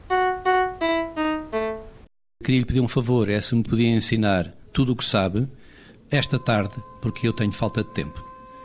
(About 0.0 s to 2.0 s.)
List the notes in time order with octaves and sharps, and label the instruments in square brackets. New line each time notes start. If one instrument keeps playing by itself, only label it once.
[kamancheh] F#4
F#4
E4
D#4
A3